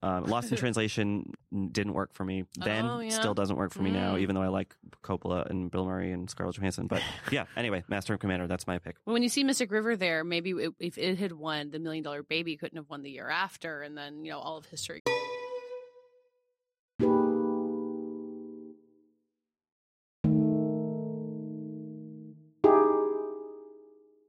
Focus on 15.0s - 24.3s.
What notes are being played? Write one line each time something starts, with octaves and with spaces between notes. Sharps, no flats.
B4
A#3 D#4 G4 G#4 B4
D#3 A3
D#4 E4 G4 G#4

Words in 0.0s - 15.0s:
Um, Lost in Translation didn't work for me then. Oh, yeah. Still doesn't work for me now, Mm. even though I like Coppola and Bill Murray and Scarlett Johansson. But yeah, anyway, Master and Commander. That's my pick. Well, when you see Mystic River there, maybe it, if it had won, the Million Dollar Baby couldn't have won the year after, and then you know all of history